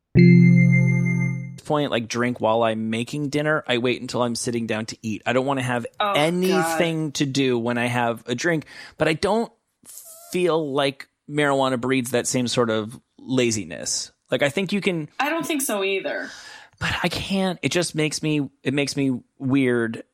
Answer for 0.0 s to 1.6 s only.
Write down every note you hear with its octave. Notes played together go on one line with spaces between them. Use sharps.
C3 F3 C7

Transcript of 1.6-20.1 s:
point like drink while I'm making dinner. I wait until I'm sitting down to eat. I don't want to have Oh, anything to do when I have a drink, but I don't feel like marijuana breeds that same sort of laziness. Like, I think you can I don't think so either. but I can't. It just makes me. It makes me weird.